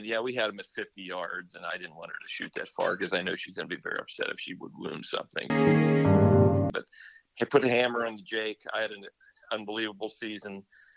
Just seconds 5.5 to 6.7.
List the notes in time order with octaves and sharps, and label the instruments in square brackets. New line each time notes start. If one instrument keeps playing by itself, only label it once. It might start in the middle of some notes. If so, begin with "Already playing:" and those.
Already playing: [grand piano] D#3 [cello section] A#3 C#4 G#4
[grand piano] D#3
G2
G#2
A#2
C3
C#3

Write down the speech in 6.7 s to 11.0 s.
But I put a hammer on the Jake. I had an unbelievable season,